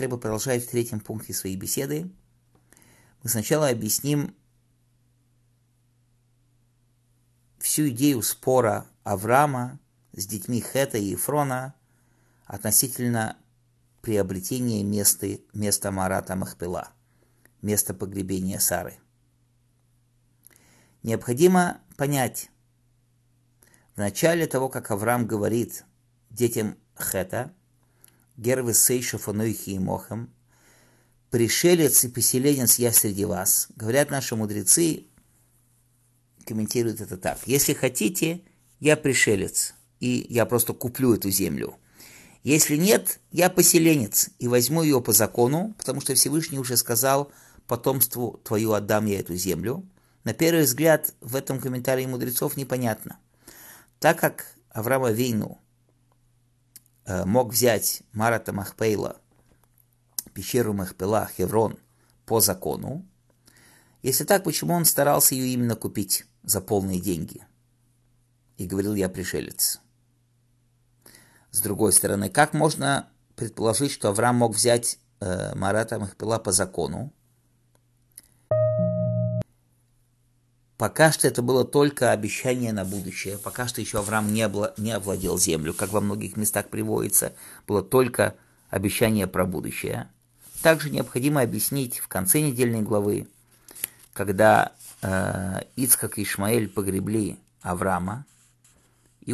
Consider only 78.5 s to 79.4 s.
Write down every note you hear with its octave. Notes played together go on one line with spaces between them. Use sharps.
A#2 D#5
F3
A#2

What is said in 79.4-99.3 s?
Пока что это было только обещание на будущее. Пока что еще Авраам не, обла- не овладел землю, как во многих местах приводится. Было только обещание про будущее. Также необходимо объяснить в конце недельной главы, когда э, Ицхак и Ишмаэль погребли Авраама, и